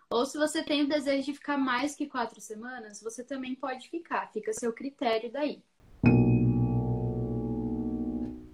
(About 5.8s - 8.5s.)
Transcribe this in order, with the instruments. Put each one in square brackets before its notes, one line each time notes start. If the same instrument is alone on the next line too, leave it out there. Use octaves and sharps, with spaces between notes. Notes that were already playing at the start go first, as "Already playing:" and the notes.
[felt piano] B1 A#2 D#7